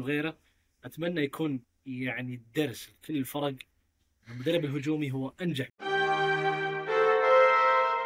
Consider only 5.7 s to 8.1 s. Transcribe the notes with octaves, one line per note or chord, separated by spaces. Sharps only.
D#3 G4 G5
F#4 A4 A#4 C5
A#4 C5 E5 C6